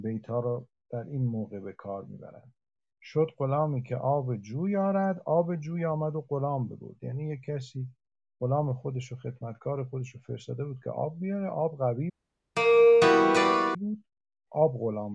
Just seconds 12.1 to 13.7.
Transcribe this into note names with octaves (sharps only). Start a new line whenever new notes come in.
A#3
G3 B3 E4 F#4
F#4 B4 D5 F5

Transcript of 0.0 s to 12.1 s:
بیتها رو در این موقع به کار می‌برند. شد غلامی که آب جوی آرد آب جوی آمد و غلام ببرد. یعنی یک کسی غلام خودش و خدمتکار خودش رو فرستاده بود که آب بیاره آب قوی